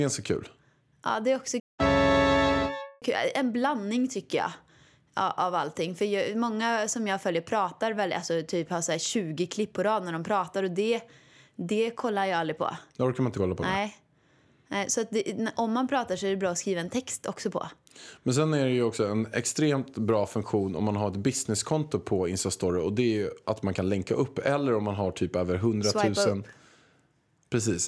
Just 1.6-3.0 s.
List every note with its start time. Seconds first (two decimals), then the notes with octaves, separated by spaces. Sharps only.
1.80 C2 F2 C#3 C#5 E5 A5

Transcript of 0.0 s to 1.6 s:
är ganska kul. Ja, det är också